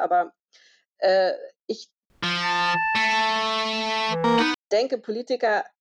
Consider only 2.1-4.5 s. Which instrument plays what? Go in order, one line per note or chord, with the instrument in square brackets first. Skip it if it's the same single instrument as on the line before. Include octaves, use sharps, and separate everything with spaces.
[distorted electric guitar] F3
[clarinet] A5
[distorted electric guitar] A3
[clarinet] E3
[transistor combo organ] A#3
[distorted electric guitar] B3 F#5 [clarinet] D#4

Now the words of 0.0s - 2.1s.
Aber, äh, ich